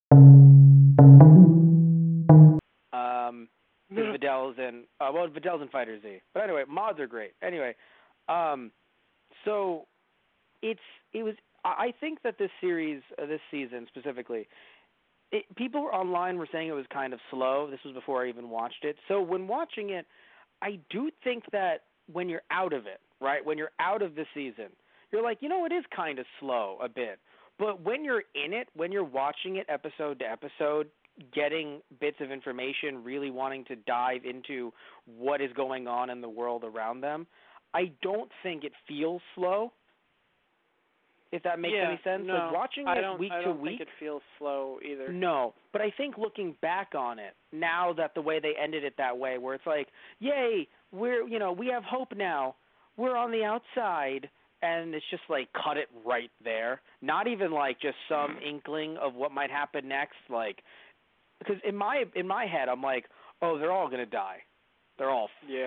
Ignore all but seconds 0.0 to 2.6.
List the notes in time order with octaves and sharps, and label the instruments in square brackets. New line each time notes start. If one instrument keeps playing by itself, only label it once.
[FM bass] C#3
C#3
D#3
F#3
E3
D#3